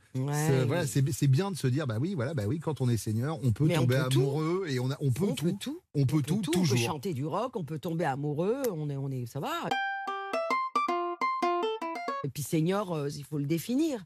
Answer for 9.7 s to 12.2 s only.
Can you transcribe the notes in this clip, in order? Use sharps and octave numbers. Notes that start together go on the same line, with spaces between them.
G5
G4
E5
C6
D6
F4
C6
F4
A4
E4
F5
C#5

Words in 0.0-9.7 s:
C'est- voilà, c'est c'est bien de se dire bah oui, voilà, bah oui, quand on est seigneur, on peut Mais on tomber tout. amoureux et on a on peut On tout, peut tout. on peut tout, toujours. On peut chanter du rock, on peut tomber amoureux, on est, on est, ça va.